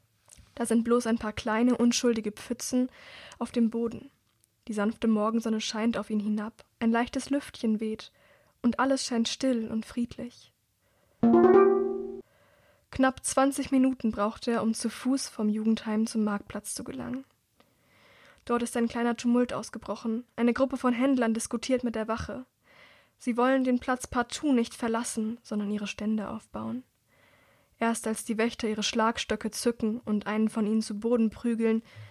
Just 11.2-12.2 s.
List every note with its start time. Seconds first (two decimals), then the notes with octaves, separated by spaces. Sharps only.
11.23 A#3
11.33 F4
11.44 F#4
11.54 G4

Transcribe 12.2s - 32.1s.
Knapp zwanzig Minuten brauchte er, um zu Fuß vom Jugendheim zum Marktplatz zu gelangen. Dort ist ein kleiner Tumult ausgebrochen. Eine Gruppe von Händlern diskutiert mit der Wache. Sie wollen den Platz partout nicht verlassen, sondern ihre Stände aufbauen. Erst als die Wächter ihre Schlagstöcke zücken und einen von ihnen zu Boden prügeln,